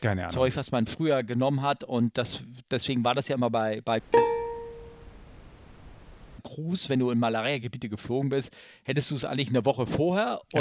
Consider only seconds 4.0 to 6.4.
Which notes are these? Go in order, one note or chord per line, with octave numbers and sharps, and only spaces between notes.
A#4 A5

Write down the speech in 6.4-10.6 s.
Cruise, wenn du in Malaria-Gebiete geflogen bist, hättest du es eigentlich eine Woche vorher und